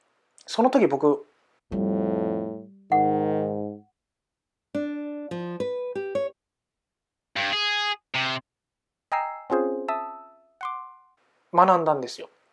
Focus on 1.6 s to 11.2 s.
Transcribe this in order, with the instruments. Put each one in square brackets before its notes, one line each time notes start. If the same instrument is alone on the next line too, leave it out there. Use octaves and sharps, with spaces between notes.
[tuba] F2 [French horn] A2 [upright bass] G3
[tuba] G#2 [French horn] D#3 [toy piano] F#5
[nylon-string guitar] D4
F3
B4
G4
C#5
[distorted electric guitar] G2
G#4
C3
[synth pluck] D#5 G5 G#5 A#5 E6 C7
C4 C#4 F4 G#4 C5
E5 A5 D#6 E6
F#5 C6 D6